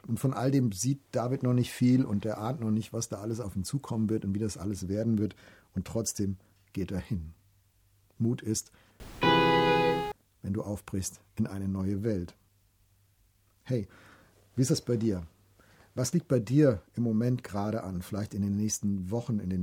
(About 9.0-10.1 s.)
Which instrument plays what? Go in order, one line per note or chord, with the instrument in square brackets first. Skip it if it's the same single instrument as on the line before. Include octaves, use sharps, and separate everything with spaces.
[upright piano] C3 E3 F3 [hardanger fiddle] G#4 [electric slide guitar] B4